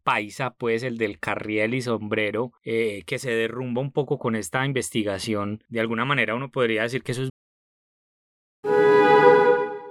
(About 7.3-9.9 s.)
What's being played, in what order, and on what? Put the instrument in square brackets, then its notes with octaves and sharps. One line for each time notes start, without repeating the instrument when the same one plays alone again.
[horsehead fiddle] G#4 B4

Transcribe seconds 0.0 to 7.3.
paisa, pues el del carriel y sombrero, eh, que se derrumba un poco con esta investigación, de alguna manera uno podría decir que eso es